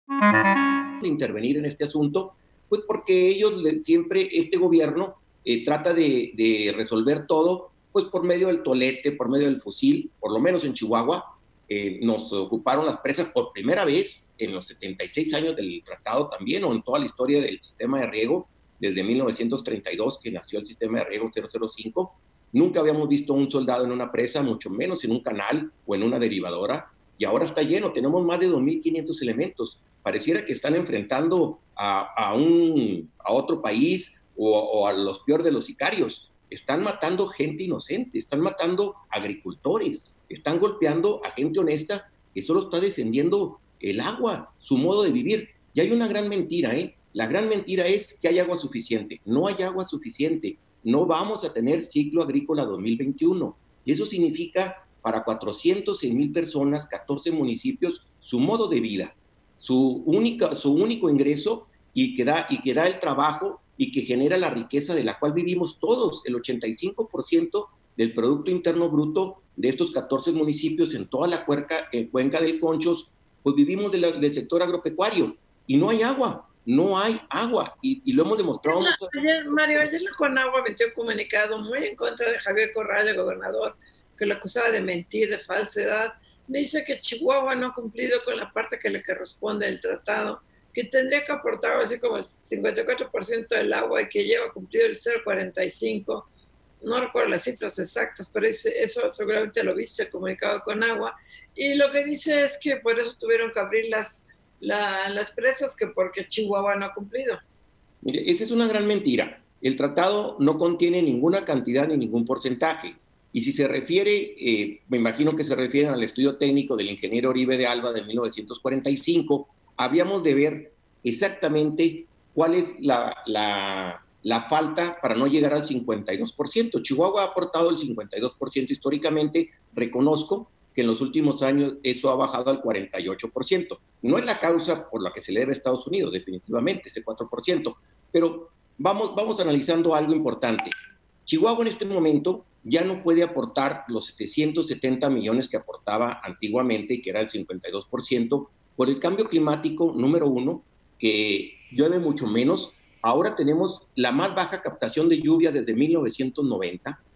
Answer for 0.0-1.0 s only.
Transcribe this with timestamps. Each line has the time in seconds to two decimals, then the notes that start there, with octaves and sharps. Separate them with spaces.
0.10 C#4
0.21 G#3
0.32 A2
0.44 G3
0.55 C#4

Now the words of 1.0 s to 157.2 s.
de intervenir en este asunto pues porque ellos siempre, este gobierno eh, trata de, resolver todo, pues por medio del tolete, por medio del fusil, por lo menos en Chihuahua, eh, nos ocuparon las presas por primera vez en los 76 años del tratado también, o en toda la historia del sistema de riego, desde 1932 que nació el sistema de riego 005. Nunca habíamos visto un soldado en una presa, mucho menos en un canal o en una derivadora, y ahora está lleno, tenemos más de 2.500 elementos. Pareciera que están enfrentando a, un, a otro país o, a los peores de los sicarios. Están matando gente inocente, están matando agricultores, están golpeando a gente honesta que solo está defendiendo el agua, su modo de vivir. Y hay una gran mentira, ¿eh? La gran mentira es que hay agua suficiente. No hay agua suficiente. No vamos a tener ciclo agrícola 2021. Y eso significa para 406 mil personas, 14 municipios, su modo de vida, su, única, su único ingreso y que, da, y que da el trabajo y que genera la riqueza de la cual vivimos todos, el 85% del Producto Interno Bruto de estos 14 municipios en toda la cuenca, en cuenca del Conchos, pues vivimos del sector agropecuario y no hay agua, no hay agua y, lo hemos demostrado. Ayer, Mario, ayer la Conagua metió un comunicado muy en contra de Javier Corral, el gobernador, que lo acusaba de mentir, de falsedad. Dice que Chihuahua no ha cumplido con la parte que le corresponde del tratado que tendría que aportar así como el 54% del agua y que lleva cumplido el 0,45%. No recuerdo las cifras exactas, pero eso seguramente lo viste comunicado con agua. Y lo que dice es que por eso tuvieron que abrir las, presas, que porque Chihuahua no ha cumplido. Mire, esa es una gran mentira. El tratado no contiene ninguna cantidad ni ningún porcentaje. Y si se refiere, eh, me imagino que se refieren al estudio técnico del ingeniero Oribe de Alba de 1945, habíamos de ver exactamente cuál es la, falta para no llegar al 52%. Chihuahua ha aportado el 52% históricamente, reconozco que en los últimos años eso ha bajado al 48%. No es la causa por la que se le debe a Estados Unidos, definitivamente, ese 4%, pero vamos, vamos analizando algo importante. Chihuahua en este momento ya no puede aportar los 770 millones que aportaba antiguamente, que era el 52%, por el cambio climático, número uno, que llueve mucho menos. Ahora tenemos la más baja captación de lluvia desde 1990,